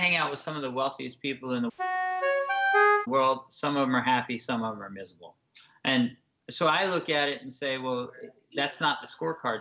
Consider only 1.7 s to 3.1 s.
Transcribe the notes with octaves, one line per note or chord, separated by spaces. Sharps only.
F#4
C#5
G5
G#4